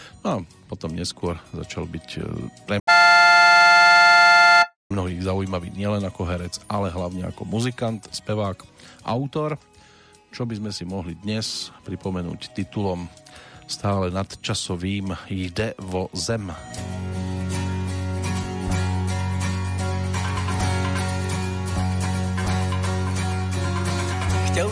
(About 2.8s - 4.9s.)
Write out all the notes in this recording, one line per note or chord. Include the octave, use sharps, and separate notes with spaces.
F5 A5